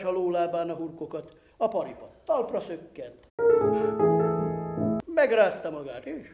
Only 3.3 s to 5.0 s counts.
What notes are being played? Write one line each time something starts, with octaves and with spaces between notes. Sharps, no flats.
A#4
A4
A2 G#4
A4
E3 G#4
A4
G#3
A2